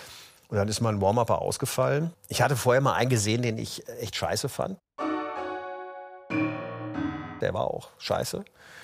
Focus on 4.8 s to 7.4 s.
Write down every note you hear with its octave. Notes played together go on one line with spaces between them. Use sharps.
D#4 F#4 A4 D5 C#6
F#4 C#5 G#5
A#1 D#3 C#5 D7 D#7
E2 G#2 D3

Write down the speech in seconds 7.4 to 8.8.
Der war auch scheiße.